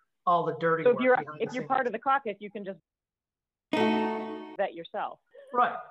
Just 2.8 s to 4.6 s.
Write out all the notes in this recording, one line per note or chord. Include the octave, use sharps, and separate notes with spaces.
A3 D#4 F#4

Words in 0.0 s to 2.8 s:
all the dirty so if you're if you're part of the caucus, you can just